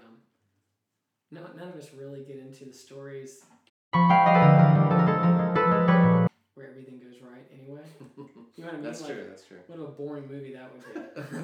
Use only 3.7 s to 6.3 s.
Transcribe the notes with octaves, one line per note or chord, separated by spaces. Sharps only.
F3 B5 C#6
G#3 F5 G5
G3 D#5 F5
A4 B4
D3 A#4
E3 A#4
G3
F3 A4
A#4
G#3 A4
F3 A#4
G#3
F3 A4 B4
G#3
G3 B4 C#5
A#2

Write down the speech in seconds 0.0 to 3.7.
um no, none of us really get into the stories